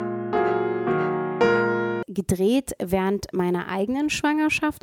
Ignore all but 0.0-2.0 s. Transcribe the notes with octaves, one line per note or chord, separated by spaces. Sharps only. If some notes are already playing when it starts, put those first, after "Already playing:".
Already playing: A#2 G#3
A#2 F#3 A#3 G#4
D#3 F#3 A#3
A#2 G#3 A#4